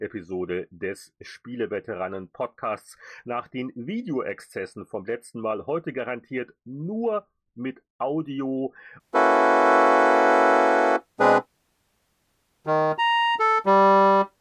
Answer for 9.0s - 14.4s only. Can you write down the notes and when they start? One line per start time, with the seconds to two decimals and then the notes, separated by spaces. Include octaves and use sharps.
9.14 A#3 C#4 E4 F#4 A4 B4
11.20 B2 G#3 C4 D4 G#4 B4
12.67 D#3
12.98 A#5
13.40 A4
13.66 G3